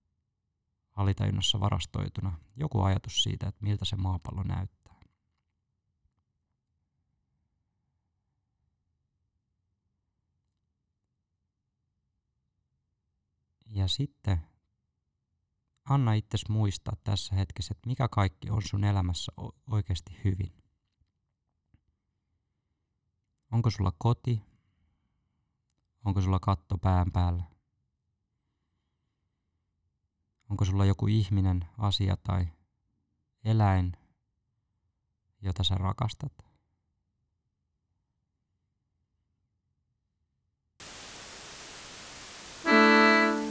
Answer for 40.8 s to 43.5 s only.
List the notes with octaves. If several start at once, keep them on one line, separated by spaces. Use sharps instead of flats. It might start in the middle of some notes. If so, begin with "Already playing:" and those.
A3 D4 E4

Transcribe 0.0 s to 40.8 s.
alitajunnassa varastoituna joku ajatus siitä, että miltä se maapallo näyttää. Ja sitten anna itsesi muistaa tässä hetkessä, että mikä kaikki on sun elämässä oikeasti hyvin. Onko sulla koti? Onko sulla katto pään päällä? Onko sulla joku ihminen, asia tai eläin, jota sä rakastat?